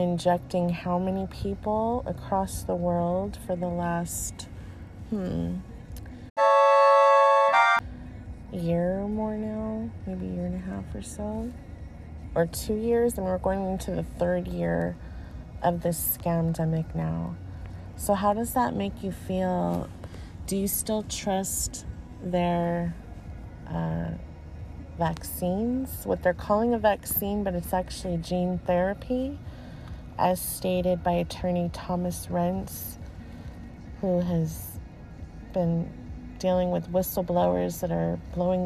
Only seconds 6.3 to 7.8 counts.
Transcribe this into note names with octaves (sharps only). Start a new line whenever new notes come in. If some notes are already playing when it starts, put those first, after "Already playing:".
C#5 E5 A5
F5 G5 A#5 D6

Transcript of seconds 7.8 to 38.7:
year or more now, maybe a year and a half or so, or two years, and we're going into the third year of this scamdemic now. So, how does that make you feel? Do you still trust their uh, vaccines? What they're calling a vaccine, but it's actually gene therapy, as stated by attorney Thomas Renz, who has been dealing with whistleblowers that are blowing